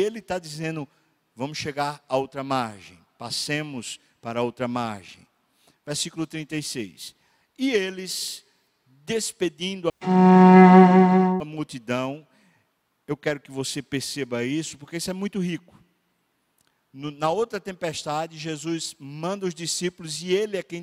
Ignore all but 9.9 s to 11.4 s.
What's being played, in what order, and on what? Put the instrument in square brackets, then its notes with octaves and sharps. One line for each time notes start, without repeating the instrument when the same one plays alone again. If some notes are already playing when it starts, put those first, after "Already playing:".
[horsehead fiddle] F#3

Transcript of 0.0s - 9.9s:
ele está dizendo, vamos chegar a outra margem? Passemos para outra margem. Versículo 36. E eles, despedindo